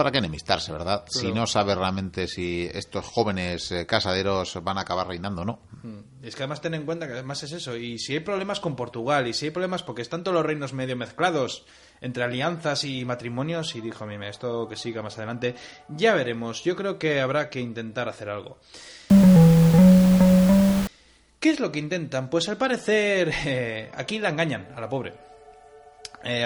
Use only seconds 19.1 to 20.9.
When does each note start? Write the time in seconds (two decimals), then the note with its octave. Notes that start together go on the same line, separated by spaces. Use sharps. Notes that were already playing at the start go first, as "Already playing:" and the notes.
19.11 G3
19.23 F#3
19.36 E3
19.74 E3
19.78 F#3
20.20 F#3
20.49 G3